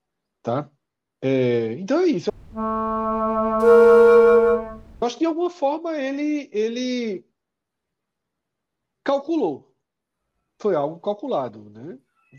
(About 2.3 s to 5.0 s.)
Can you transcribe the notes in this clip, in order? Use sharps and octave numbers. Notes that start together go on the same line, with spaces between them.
A3
A#4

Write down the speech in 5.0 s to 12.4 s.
Eu acho que de alguma forma ele ele calculou. Foi algo calculado, né?